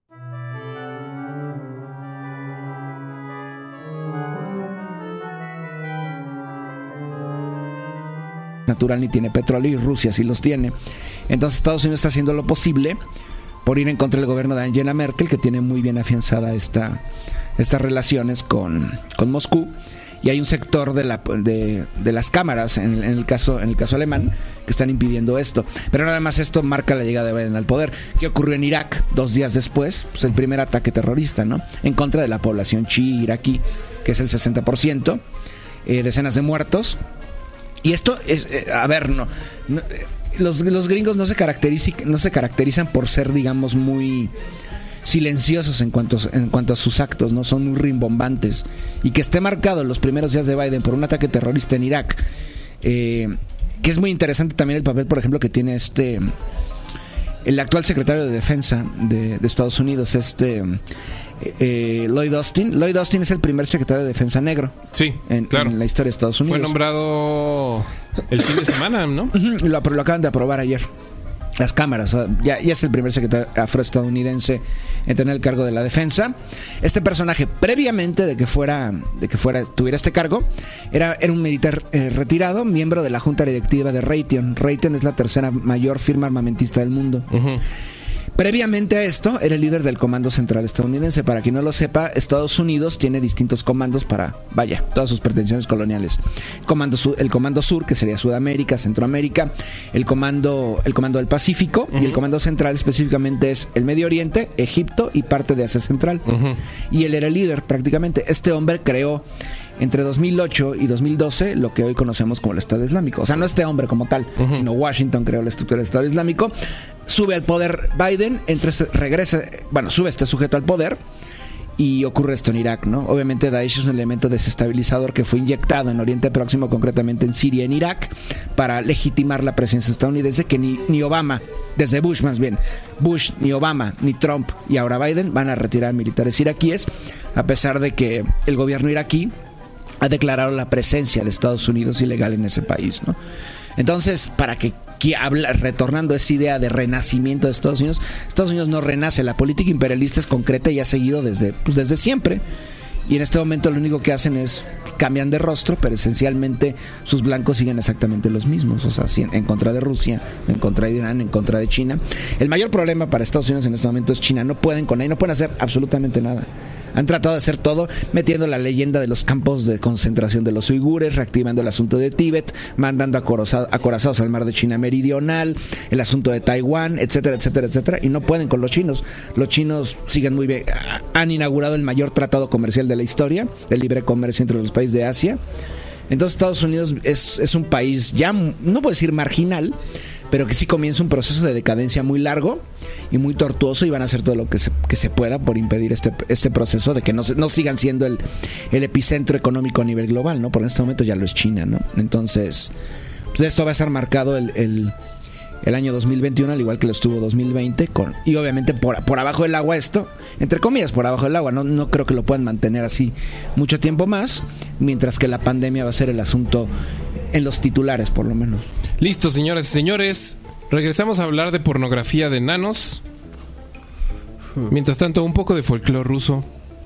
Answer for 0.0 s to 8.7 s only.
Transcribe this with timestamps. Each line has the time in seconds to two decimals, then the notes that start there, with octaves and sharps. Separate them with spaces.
0.11 B2 E4
0.32 D5
0.53 C3 A4
0.75 F#5
0.95 C#3 C#4
1.17 G4
1.24 D3
1.38 E4
1.52 C3
1.59 C#4
1.80 C#3 G4
2.02 D5
2.22 B4
2.44 G4
2.65 E4
2.86 B4
3.07 G#4
3.29 D5
3.50 E4
3.71 C#5
3.78 D#3
3.93 G#4
4.07 D3
4.14 F#5
4.34 G3 C4
4.56 F#4
4.63 F#3
4.77 D#4
4.91 F3
4.98 A4
5.19 E3 F#4
5.40 E5
5.62 D#3 B4
5.83 G5
6.04 C#3 C#4
6.25 G4
6.47 E4
6.68 C5
6.88 D3 C4
7.10 G#4
7.17 D3
7.31 D#4
7.52 C5
7.73 D#3 D#4
7.94 B4
8.15 E3 G4
8.36 D5